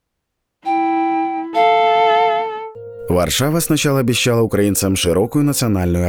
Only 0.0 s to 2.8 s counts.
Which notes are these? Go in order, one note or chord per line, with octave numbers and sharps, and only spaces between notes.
E4 G5
A4 F5